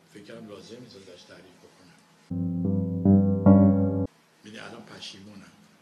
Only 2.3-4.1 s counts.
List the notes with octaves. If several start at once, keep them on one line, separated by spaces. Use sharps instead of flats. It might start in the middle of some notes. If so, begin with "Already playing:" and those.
Already playing: G2 F3 C4
G2
G2
G2 C#4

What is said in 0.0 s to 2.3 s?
فکرم لازم نیست ازش تعریف بکنم.